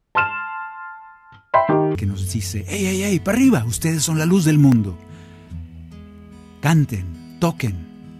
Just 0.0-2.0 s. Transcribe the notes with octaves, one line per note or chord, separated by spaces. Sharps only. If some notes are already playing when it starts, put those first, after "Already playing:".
A5 C6 F6 E7
E5 G5 B5 C6
D#3 G4